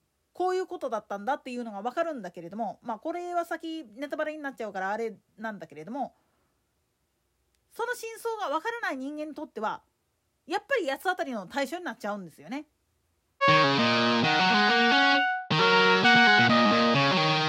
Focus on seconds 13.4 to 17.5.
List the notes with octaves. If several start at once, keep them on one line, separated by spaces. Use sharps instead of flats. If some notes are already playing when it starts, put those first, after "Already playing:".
Already playing: C#5
D#3
C#3
A#2 D#5
D#3 F#5
F#3
A#3
G#3
A#3
C#4
D#3
F#3 A#4
A#3 F#5
A#3
G#3
A#2
A#2 D#5
G#2
A#2
C#3 C#5
F#3
D#3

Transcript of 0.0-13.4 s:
こういうことだったんだっていうのが分かるんだけれどもまあこれは先ネタバレになっちゃうからあれなんだけれどもその真相が分からない人間にとってはやっぱり八つ当たりの対象になっちゃうんですよね。